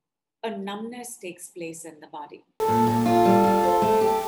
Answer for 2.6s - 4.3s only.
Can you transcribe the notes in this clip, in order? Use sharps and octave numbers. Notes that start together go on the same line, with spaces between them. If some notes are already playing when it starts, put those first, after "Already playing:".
Already playing: A4
A#2
A#2
F4 A4
G3
F4
C5
A3
G4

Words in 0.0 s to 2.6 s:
a numbness takes place in the body.